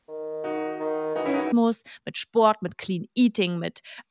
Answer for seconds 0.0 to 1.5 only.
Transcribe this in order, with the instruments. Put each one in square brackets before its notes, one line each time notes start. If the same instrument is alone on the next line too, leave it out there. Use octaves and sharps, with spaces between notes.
[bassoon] D#3
[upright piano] D#4 F#4
[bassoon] D#3
[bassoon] E3 [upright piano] D#4 F#4
[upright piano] C#4 E4
D#4 F#4